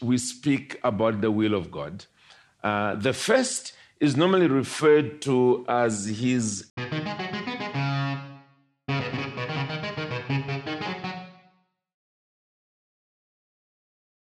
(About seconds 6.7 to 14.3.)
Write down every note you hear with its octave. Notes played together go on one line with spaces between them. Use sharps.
B2
D#3
G#3
F#3
G#3
B3
G#3
C#3
C#3
B2
B2
C#3
B2
D#3
C#3
D#3
G#3
D#3
B2
C#3
C#3
D#3
G#3
F#3
F#3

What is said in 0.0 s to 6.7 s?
we speak about the will of God. Uh, the first is normally referred to as his